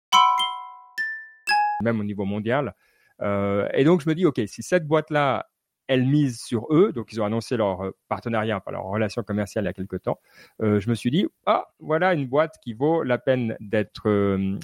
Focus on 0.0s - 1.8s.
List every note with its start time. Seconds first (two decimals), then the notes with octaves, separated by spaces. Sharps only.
0.12 F#5 B5 C6 E6 C#7 D7
0.38 C7 G7
0.98 A6
1.47 G#5 G#6 E7